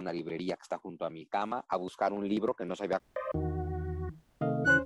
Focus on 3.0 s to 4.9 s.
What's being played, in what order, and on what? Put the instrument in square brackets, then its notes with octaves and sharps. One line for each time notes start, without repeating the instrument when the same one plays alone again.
[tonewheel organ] C5 D5 D#5
[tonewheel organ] E2 F#4 [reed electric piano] D#3 E3
[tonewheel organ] C3 A3 [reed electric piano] D#3 D#5 F5
[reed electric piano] D#2 C#4 C5 [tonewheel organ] C#3 E3 [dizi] F#6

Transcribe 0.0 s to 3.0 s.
una librería que está junto a mi cama a buscar un libro que no sabía